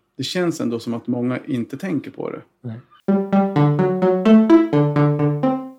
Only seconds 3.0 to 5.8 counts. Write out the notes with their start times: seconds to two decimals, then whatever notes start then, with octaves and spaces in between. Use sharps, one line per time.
3.08 G3
3.33 G3
3.56 D3
3.79 F#3
4.02 F#3
4.25 A3
4.50 E4
4.73 D3
4.96 D3
5.19 D3
5.43 C4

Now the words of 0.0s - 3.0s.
Det känns ändå som att många inte tänker på det. Nej.